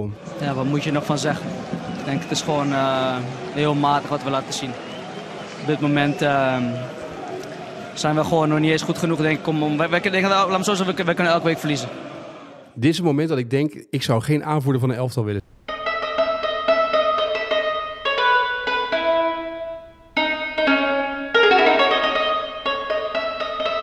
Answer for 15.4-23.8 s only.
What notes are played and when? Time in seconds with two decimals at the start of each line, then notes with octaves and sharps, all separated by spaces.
15.68 D#5
15.86 E5
16.02 D#5
16.18 E5
16.43 D#5
16.68 E5
16.93 D#5
17.18 D#5
17.35 E5
17.51 D#5
18.05 C#5
18.18 B4
18.67 B4
18.92 E4
20.17 D#4
20.58 D#4
20.67 C#4
21.34 A#4
21.43 G#4
21.51 F#4
21.58 E4
21.66 D#4
21.79 C#5
21.91 D#5
22.03 D#5
22.15 D#5
22.66 C#5
22.90 D#5
23.15 E5
23.40 D#5
23.60 D#5
23.66 E5